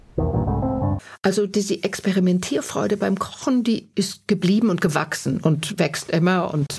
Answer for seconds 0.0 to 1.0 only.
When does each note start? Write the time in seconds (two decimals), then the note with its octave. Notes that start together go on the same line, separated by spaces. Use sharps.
0.18 B1 E2 D#3
0.33 A1 G2 A#2
0.47 C2 G#2 C#3 A3
0.62 C#2 A2 C4
0.81 C#2 G2 D4